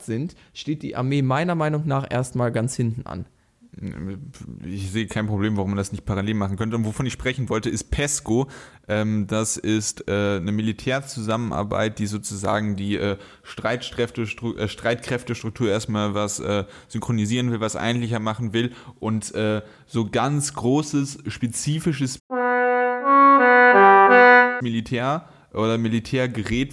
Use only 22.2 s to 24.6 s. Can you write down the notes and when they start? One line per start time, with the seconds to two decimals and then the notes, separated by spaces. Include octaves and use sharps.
22.33 B3
23.03 C#4
23.39 B3
23.74 G3
24.09 B3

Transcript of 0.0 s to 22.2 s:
sind, steht die Armee meiner Meinung nach erstmal ganz hinten an. Ich sehe kein Problem, warum man das nicht parallel machen könnte. Und wovon ich sprechen wollte, ist PESCO. Ähm, das ist äh, eine Militärzusammenarbeit, die sozusagen die äh, Streitkräftestruktur, äh, Streitkräftestruktur erstmal was synchronisieren will, was einheitlicher machen will und so ganz großes, spezifisches